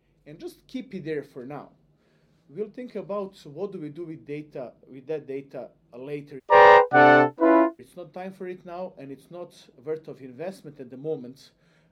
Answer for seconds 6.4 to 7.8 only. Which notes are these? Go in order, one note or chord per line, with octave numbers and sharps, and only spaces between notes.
G#4 B4 C5 D5 G5 A#5
C3 D4 A4 D5 F#5
C#4 E4 F4 B4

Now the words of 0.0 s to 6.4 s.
and just keep it there for now. We'll think about what do we do with data with that data later.